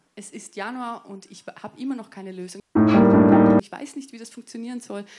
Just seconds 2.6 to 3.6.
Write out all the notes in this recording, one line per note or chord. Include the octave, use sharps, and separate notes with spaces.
A2 D#4
G3 A#3
A2 D4
G3 A#3 D#4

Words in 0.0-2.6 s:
es ist Januar und ich habe immer noch keine Lösung.